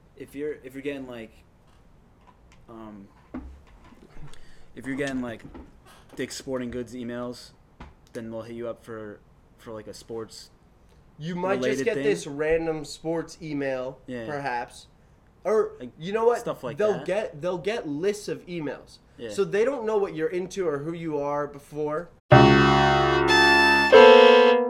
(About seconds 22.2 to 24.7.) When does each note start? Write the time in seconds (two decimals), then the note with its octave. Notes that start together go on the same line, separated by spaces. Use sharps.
22.32 C#2 F#4
23.28 A5
23.92 A#3 B3 A4 C5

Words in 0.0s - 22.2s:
if you're if you're getting like um if you're getting like Dick's Sporting Goods emails, then they'll hit you up for for like a sports You might just get thing. this random sports email, Yeah. perhaps, or Like, you know what? stuff like they'll that. get they'll get lists of emails, Yeah. so they don't know what you're into or who you are before.